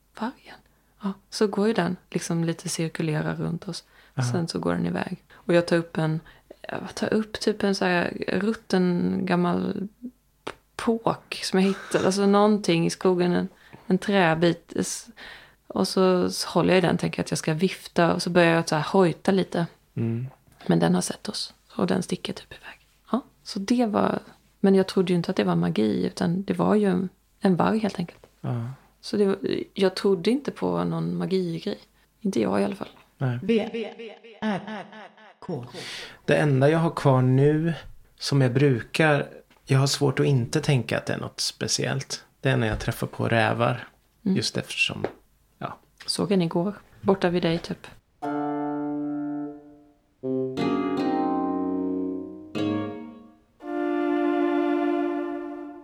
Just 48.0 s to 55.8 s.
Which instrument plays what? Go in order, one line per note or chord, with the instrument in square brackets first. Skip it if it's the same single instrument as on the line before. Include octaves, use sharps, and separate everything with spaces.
[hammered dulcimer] D3 A4 F5 F#5
[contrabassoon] C3
[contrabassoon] F#2 [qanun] A#3 D4 G#4
[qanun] C4 D#4
[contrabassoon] G#2 [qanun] A#3 C#5
[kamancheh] D4 F4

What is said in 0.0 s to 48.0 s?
Vargen? Ja, så går ju den liksom lite cirkulerar runt oss. Sen så går den iväg. Och jag tar upp en, jag tar upp typ en så här rutten gammal påk som jag hittade. Alltså någonting i skogen, en, en träbit. Och så, håller jag i den, tänker att jag ska vifta och så börjar jag så här hojta lite. Mm. Men den har sett oss och den sticker typ iväg. Ja, så det var, men jag trodde ju inte att det var magi utan det var ju en, en varg helt enkelt. Ja. Så det jag trodde inte på någon magigrej. Inte jag i alla fall. Nej. V, R, K. Det enda jag har kvar nu som jag brukar. Jag har svårt att inte tänka att det är något speciellt. Det är när jag träffar på rävar. Just eftersom. Ja. Såg en igår, borta vid dig typ.